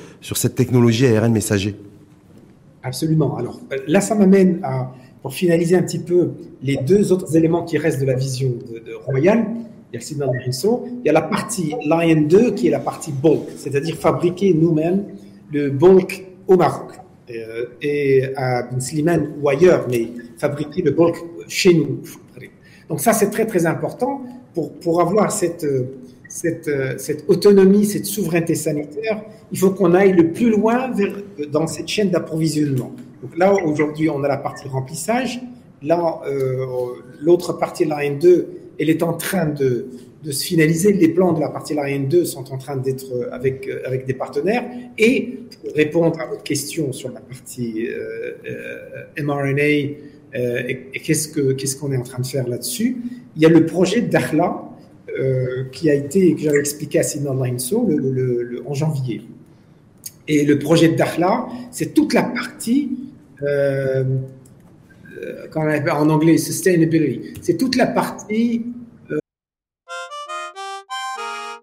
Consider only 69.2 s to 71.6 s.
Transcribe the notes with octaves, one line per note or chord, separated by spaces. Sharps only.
C5 F5
D5
F4 D#5
G4
G5 C6
A#3 G#4 A#4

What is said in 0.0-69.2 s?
sur cette technologie ARN messager Absolument. Alors là, ça m'amène à, pour finaliser un petit peu les deux autres éléments qui restent de la vision de, Royal, il y a le de il y a la partie Lion 2 qui est la partie bulk, c'est-à-dire fabriquer nous-mêmes le bulk au Maroc euh, et à Ben Slimane ou ailleurs, mais fabriquer le bulk chez nous. Donc ça, c'est très très important pour, pour avoir cette, euh, cette, euh, cette, autonomie, cette souveraineté sanitaire, il faut qu'on aille le plus loin vers, dans cette chaîne d'approvisionnement. Donc là, aujourd'hui, on a la partie remplissage. Là, euh, l'autre partie de la 2 elle est en train de, de, se finaliser. Les plans de la partie de la 2 sont en train d'être avec, euh, avec des partenaires. Et pour répondre à votre question sur la partie euh, mRNA, et, qu'est-ce qu'on qu'est-ce qu'on est en train de faire là-dessus, il y a le projet d'Akhla, euh, qui a été, que j'avais expliqué à le, le, en janvier. Et le projet de Dakhla, c'est toute la partie, euh, euh en anglais sustainability, c'est toute la partie